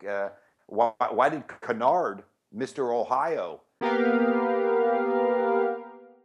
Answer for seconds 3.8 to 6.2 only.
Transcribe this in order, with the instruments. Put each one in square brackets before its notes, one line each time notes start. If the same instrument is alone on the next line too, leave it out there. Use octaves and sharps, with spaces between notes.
[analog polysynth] A#3 B3 G4 A#4 B4 F5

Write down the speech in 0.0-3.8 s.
Uh, why, why did Kennard, Mister Ohio